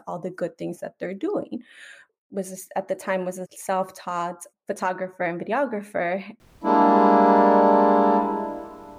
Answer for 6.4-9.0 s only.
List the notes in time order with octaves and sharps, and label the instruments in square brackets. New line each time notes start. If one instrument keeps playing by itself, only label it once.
[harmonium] G3 G#3 A#3 D4 E4